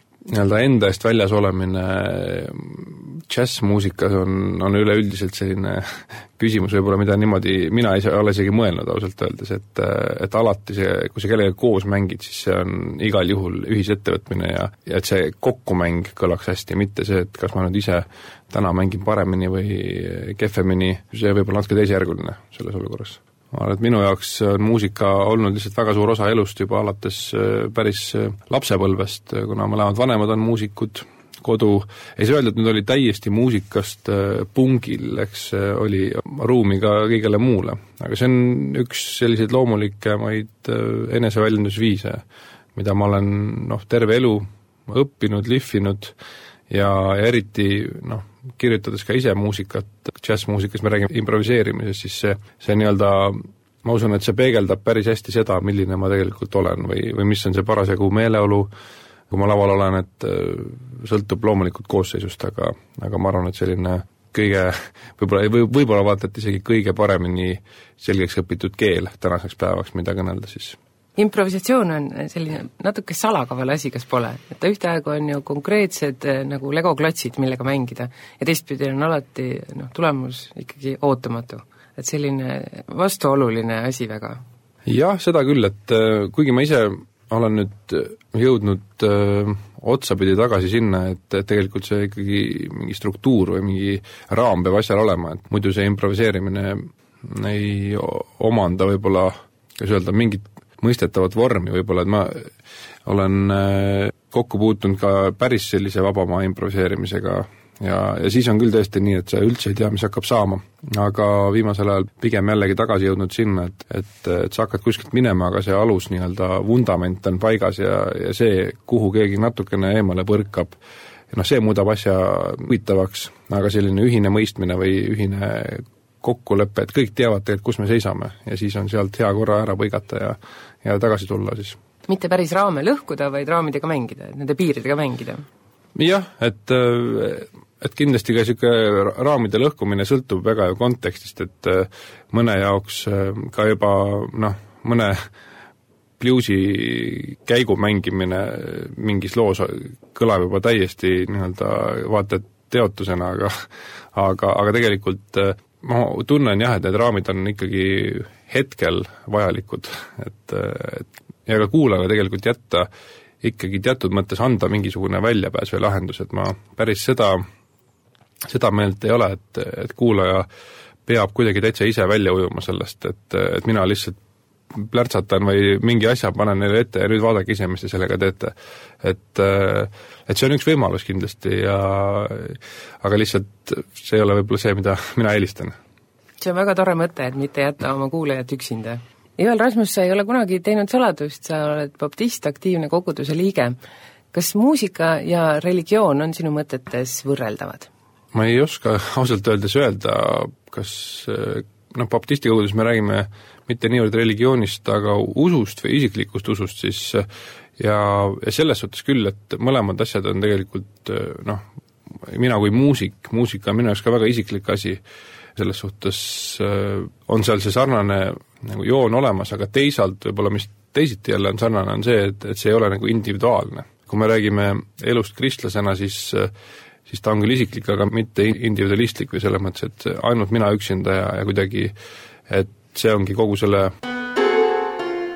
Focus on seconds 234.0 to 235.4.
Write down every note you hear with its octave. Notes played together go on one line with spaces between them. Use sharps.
B3
A#3 C4 F#4 G#4 A4
F4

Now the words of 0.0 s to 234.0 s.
nii-öelda enda eest väljas olemine džässmuusikas on, on üleüldiselt selline küsimus võib-olla, mida niimoodi mina ei ole isegi mõelnud ausalt öeldes, et et alati see, kui sa kellegagi koos mängid, siis see on igal juhul ühisettevõtmine ja ja et see kokkumäng kõlaks hästi, mitte see, et kas ma nüüd ise täna mängin paremini või kehvemini, see võib olla natuke teisejärguline selles olukorras ma arvan, et minu jaoks on muusika olnud lihtsalt väga suur osa elust juba alates äh, päris äh, lapsepõlvest, kuna mõlemad vanemad on muusikud, kodu, ei saa öelda, et nüüd oli täiesti muusikast äh, pungil, eks oli ruumi ka kõigele muule. aga see on üks selliseid loomulikumaid eneseväljendusviise, mida ma olen noh, terve elu õppinud, lihvinud ja, ja eriti noh, kirjutades ka ise muusikat, džässmuusikas me räägime improviseerimisest, siis see, see nii-öelda ma usun, et see peegeldab päris hästi seda, milline ma tegelikult olen või, või mis on see parasjagu meeleolu, kui ma laval olen, et äh, sõltub loomulikult koosseisust, aga, aga ma arvan, et selline kõige, võib-olla, või võib-olla vaata, et isegi kõige paremini selgeks õpitud keel tänaseks päevaks, mida kõnelda siis improvisatsioon on selline natuke salakaval asi, kas pole? et ta ühtaegu on ju konkreetsed eh, nagu legoklotsid, millega mängida, ja teistpidi on alati noh, tulemus ikkagi ootamatu. et selline vastuoluline asi väga. jah, seda küll, et äh, kuigi ma ise olen nüüd jõudnud öö, otsapidi tagasi sinna, et, et tegelikult see ikkagi mingi struktuur või mingi raam peab asjal olema, et muidu see improviseerimine ei omanda võib-olla, kuidas öelda, mingit mõistetavat vormi võib-olla, et ma olen äh, kokku puutunud ka päris sellise vabamaa improviseerimisega ja, ja siis on küll tõesti nii, et sa üldse ei tea, mis hakkab saama. aga viimasel ajal pigem jällegi tagasi jõudnud sinna, et, et, et sa hakkad kuskilt minema, aga see alus nii-öelda, vundament on paigas ja, ja see, kuhu keegi natukene eemale põrkab, noh, see muudab asja huvitavaks, aga selline ühine mõistmine või ühine kokkulepe, et kõik teavad tegelikult, kus me seisame ja siis on sealt hea korra ära põigata ja ja tagasi tulla siis. mitte päris raame lõhkuda, vaid raamidega mängida, nende piiridega mängida? jah, et et kindlasti ka niisugune raamide lõhkumine sõltub väga ju kontekstist, et mõne jaoks ka juba noh, mõne bluusi käigu mängimine mingis loos kõlab juba täiesti nii-öelda vaata et teotusena, aga aga, aga tegelikult ma tunnen jah, et need raamid on ikkagi hetkel vajalikud, et, et ja ka kuulajale tegelikult jätta ikkagi teatud mõttes anda mingisugune väljapääs või lahendus, et ma päris seda, seda meelt ei ole, et, et kuulaja peab kuidagi täitsa ise välja ujuma sellest, et, et mina lihtsalt plärtsatan või mingi asja panen neile ette ja nüüd vaadake ise, mis te sellega teete. et, et see on üks võimalus kindlasti ja aga lihtsalt see ei ole võib-olla see, mida mina eelistan. see on väga tore mõte, et mitte jätta oma kuulajat üksinda. Joel Rasmus, sa ei ole kunagi teinud saladust, sa oled baptist, aktiivne koguduse liige. kas muusika ja religioon on sinu mõtetes võrreldavad? ma ei oska ausalt öeldes öelda, kas noh, baptisti koguduses me räägime mitte niivõrd religioonist, aga usust või isiklikust usust, siis ja, ja selles suhtes küll, et mõlemad asjad on tegelikult noh, mina kui muusik, muusika on minu jaoks ka väga isiklik asi, selles suhtes on seal see sarnane nagu joon olemas, aga teisalt võib-olla mis teisiti jälle on sarnane, on see, et, et see ei ole nagu individuaalne. kui me räägime elust kristlasena, siis siis ta on küll isiklik, aga mitte individualistlik või selles mõttes, et ainult mina üksinda ja, ja kuidagi et see ongi kogu selle